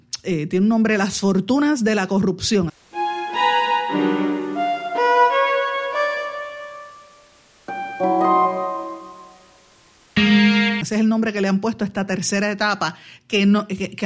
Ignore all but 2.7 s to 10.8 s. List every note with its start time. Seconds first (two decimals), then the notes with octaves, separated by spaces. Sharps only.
2.93 F4 G#5
3.32 B4 G#5 A#5 B5
3.91 D#3 F#3 G3 D4
4.56 F5
4.95 B4
5.32 C#5
5.93 D5
7.68 G5
8.00 F#3 E4
8.21 D#5 C6
10.17 G#3 A#3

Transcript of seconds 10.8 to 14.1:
Ese es el nombre que le han puesto a esta tercera etapa que, no, que,